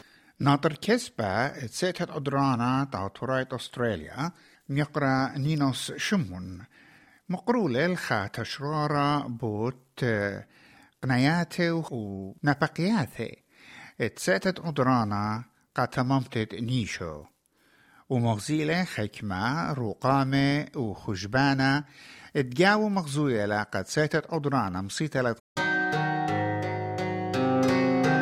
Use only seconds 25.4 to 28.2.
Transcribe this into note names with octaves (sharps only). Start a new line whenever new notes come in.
F#3 D#4
D#3 F#4
G#2
F#3
F#3
C3
G#4
F#3 F#4
D#3 G#4